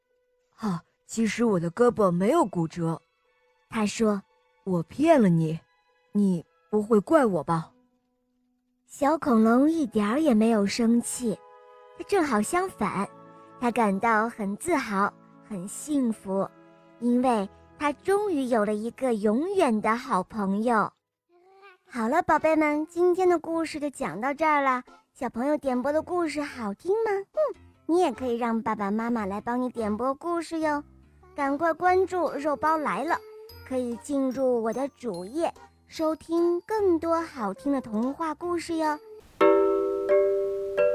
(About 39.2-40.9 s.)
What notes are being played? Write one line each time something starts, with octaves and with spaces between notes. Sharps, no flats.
E4 G4 B4 D5 E6
G4 D5
B4 D5